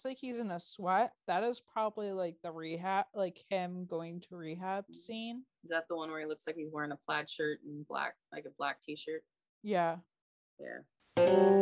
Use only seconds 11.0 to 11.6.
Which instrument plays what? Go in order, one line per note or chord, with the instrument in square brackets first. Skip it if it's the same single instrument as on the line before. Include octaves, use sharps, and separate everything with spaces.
[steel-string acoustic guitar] F3
[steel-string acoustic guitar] F#3 [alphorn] G3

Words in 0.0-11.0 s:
like he's in a sweat. That is probably like the rehab, like him going to rehab mm. scene. Is that the one where he looks like he's wearing a plaid shirt and black, like a black t-shirt? Yeah. Yeah.